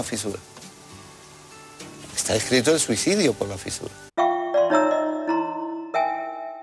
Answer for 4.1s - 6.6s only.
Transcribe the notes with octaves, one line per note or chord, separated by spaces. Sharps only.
F4 E5 F5 G5 C#6
D5 F5 C6
D#4 C#5 E5 A#5 E6
D#5
E4 A#5 C6
A#4 E5 G5 G#5